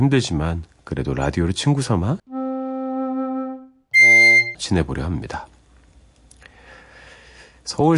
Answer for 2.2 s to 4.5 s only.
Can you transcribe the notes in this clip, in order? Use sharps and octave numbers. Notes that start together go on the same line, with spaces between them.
C4
A#2 C7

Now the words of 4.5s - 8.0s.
지내보려 합니다. 서울